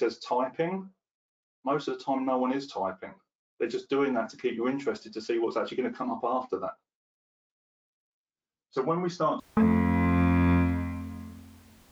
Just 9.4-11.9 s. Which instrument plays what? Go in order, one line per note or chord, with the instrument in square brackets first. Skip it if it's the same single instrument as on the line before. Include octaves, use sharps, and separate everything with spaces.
[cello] F2 [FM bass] A3